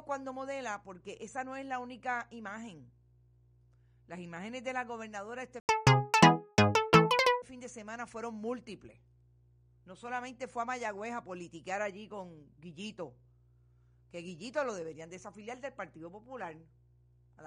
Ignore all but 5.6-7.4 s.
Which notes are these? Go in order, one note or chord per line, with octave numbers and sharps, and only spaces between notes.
A4
C3 G#4
A4
E3 G#3 B3 E4 G#4
G#2 G#4
A4
E3 A3 E4 A4
B4
C5
B4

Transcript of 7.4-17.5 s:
fin de semana fueron múltiples. No solamente fue a Mayagüez a politiquear allí con Guillito, que Guillito lo deberían desafiliar del Partido Popular al